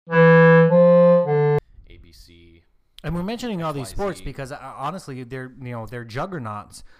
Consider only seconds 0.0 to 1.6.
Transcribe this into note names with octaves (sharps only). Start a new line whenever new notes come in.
E3
F3
D3